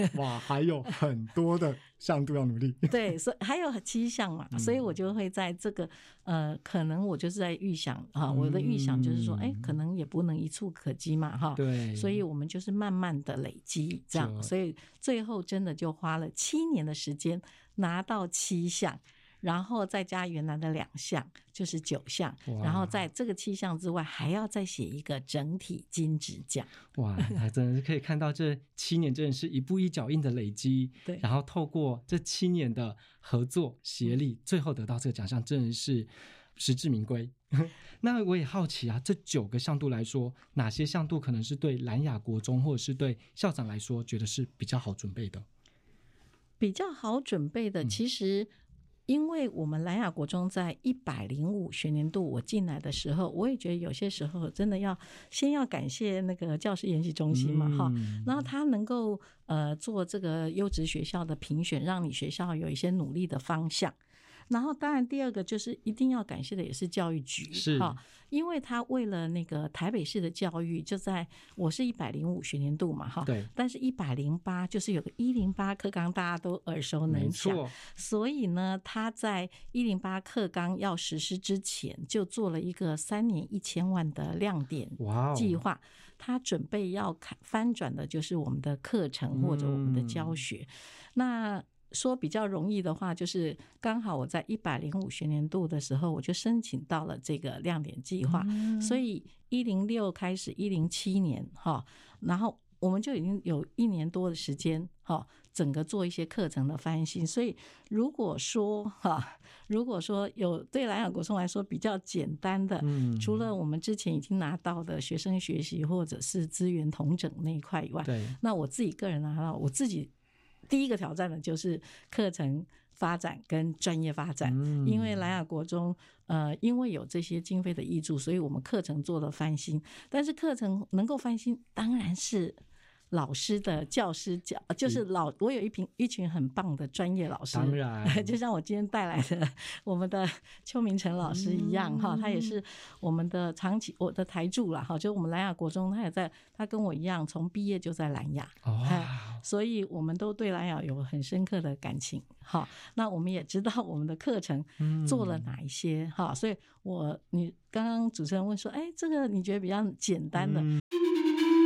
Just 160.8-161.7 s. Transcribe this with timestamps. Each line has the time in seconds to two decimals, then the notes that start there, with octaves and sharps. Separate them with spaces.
160.92 F4
161.04 E4
161.15 D#4
161.25 D#4
161.37 E4